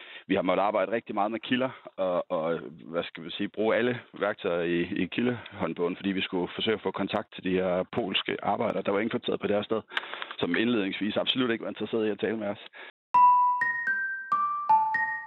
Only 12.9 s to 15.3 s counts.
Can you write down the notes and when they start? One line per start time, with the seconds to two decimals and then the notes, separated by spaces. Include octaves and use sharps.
13.14 B5
13.61 A#6
13.87 G6
14.32 D6
14.69 A5
14.94 A#6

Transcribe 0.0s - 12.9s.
vi har måttet arbejde rigtig meget med kilder, og, og hvad skal vi sige, bruge alle værktøjer i, i kildehåndbogen, fordi vi skulle forsøge at få kontakt til de her polske arbejdere, der var indkvarteret på det her sted, som indledningsvis absolut ikke var interesseret i at tale med os.